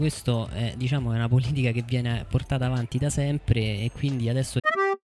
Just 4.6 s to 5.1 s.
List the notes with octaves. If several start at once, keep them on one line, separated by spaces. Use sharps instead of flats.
D#5
E5
G4